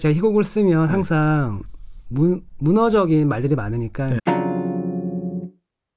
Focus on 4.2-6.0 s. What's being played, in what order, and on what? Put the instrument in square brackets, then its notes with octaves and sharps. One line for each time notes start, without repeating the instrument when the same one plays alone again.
[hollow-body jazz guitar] F2 C#3 F#3 D4 F4 A#5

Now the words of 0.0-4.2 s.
제가 희곡을 쓰면 항상 문, 문어적인 말들이 많으니까 네.